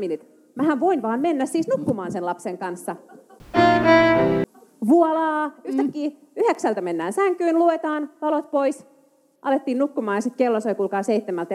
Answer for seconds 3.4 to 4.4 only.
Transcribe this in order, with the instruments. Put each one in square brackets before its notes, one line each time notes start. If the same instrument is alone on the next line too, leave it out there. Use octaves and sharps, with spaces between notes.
[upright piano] A#2 F#3 A#3 D#4 [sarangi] F4
[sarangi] E4
[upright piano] C3 E3 G3 C4